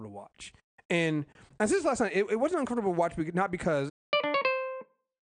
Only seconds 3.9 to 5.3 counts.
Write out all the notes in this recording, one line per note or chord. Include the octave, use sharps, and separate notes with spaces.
D5
D4
C#5
C5